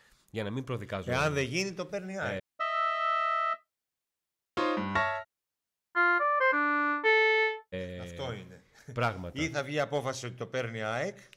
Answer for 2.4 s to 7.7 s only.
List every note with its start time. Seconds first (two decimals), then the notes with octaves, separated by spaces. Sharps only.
2.60 D#5 E5 E6
4.57 D#4 F4 C5 C#5
4.77 G2
4.95 C#5 E5 A5 C#6 F6 A#6
5.96 F4
6.20 D5
6.41 C5
6.53 D4
7.04 A4